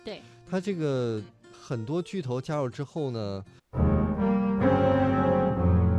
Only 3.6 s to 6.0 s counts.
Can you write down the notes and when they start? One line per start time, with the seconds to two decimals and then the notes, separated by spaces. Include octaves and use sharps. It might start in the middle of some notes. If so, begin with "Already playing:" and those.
3.74 F1 D#2 G#3
4.17 G3 A#3
4.58 G1 D2 C#3 F#3 C4 C#4
5.53 F1 F2 A2 F#3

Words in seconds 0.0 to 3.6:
对，它这个很多巨头加入之后呢，